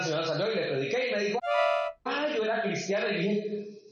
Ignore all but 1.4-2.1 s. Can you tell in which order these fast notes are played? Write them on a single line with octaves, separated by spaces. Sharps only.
F5 D5 D#6 B5 E5